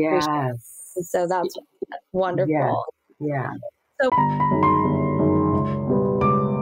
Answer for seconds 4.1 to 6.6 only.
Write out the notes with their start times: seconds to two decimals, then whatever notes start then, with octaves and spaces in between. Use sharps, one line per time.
4.12 B5
4.18 G1 A#5
4.40 B5
4.51 F#2 D#3 G#3
4.63 C6
4.85 G1
5.19 F#2 D#3 G#3
5.52 C#2
5.87 B2 G3 B3
6.21 C#2 D6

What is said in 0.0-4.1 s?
Yes. So that's wonderful. Yeah. So